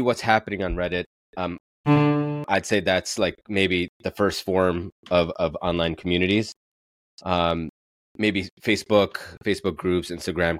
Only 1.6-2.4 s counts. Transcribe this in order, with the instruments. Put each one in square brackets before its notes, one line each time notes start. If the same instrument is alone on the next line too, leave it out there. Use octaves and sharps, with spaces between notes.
[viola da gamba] D3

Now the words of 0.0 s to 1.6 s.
what's happening on Reddit, um,